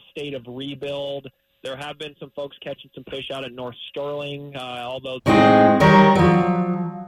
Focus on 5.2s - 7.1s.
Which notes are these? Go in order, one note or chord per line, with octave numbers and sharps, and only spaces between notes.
A2 G3 G#3 C4 D#4 F#5
D#3 F#3 G3 A#4 C#5
F3 F#3